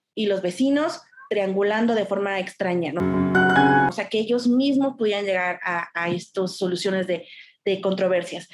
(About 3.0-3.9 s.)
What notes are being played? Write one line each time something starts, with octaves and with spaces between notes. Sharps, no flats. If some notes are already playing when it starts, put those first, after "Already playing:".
Already playing: F#2 C#3 F#3
F#2
F#3 F#5 F#6
F#6
C#3 G#5 G#6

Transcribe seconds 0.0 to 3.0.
y los vecinos triangulando de forma extraña, ¿no?